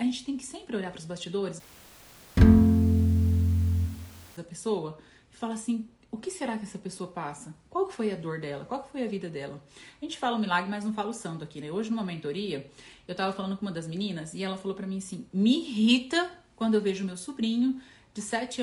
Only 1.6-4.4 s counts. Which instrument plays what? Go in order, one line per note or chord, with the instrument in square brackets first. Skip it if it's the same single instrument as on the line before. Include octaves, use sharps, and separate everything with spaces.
[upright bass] F2 A3